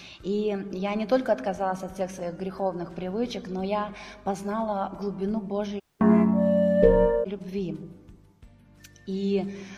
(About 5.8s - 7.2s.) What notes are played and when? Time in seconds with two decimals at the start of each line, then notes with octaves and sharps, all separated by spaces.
6.01 F#2 A3 E4 F4 G#4
6.34 D5
6.83 D#1 A#4 C5